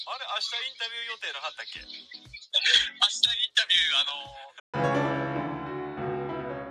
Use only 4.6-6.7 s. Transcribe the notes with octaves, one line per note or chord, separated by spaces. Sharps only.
C#2 C#3 E3 B4
C#5
D4
E4
D2 D3
F#4
C#2 B2
E4
B3
C#4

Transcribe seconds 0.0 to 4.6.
あれ明日インタビュー予定なかったっけ？明日インタビュー、あの、